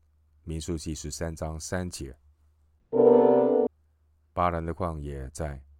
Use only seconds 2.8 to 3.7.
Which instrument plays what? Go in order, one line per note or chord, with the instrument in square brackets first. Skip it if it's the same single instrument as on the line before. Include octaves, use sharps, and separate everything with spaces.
[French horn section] C3 B3 D4 A4 A#4